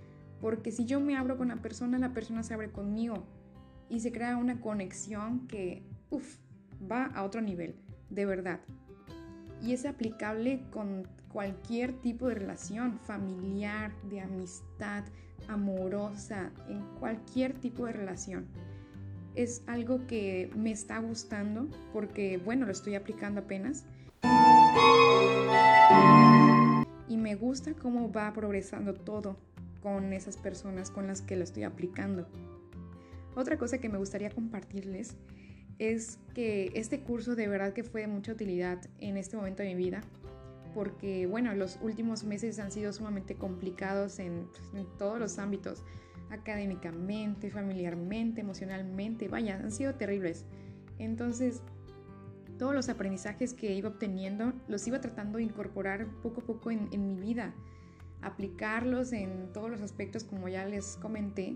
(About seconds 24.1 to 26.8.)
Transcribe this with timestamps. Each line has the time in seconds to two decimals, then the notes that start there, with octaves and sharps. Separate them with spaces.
24.23 E2 D#3 B3 A5
24.75 C3 A#4 G#5 C6 C#6 D#6
25.09 G3 E5
25.49 E5 F#5 A5
25.90 D3 G3 A#3 D4 F#4 C6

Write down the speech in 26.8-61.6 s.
y me gusta cómo va progresando todo con esas personas con las que lo estoy aplicando. Otra cosa que me gustaría compartirles es que este curso de verdad que fue de mucha utilidad en este momento de mi vida porque, bueno, los últimos meses han sido sumamente complicados en, todos los ámbitos, académicamente, familiarmente, emocionalmente, vaya, han sido terribles. Entonces, todos los aprendizajes que iba obteniendo los iba tratando de incorporar poco a poco en, en mi vida, aplicarlos en todos los aspectos como ya les comenté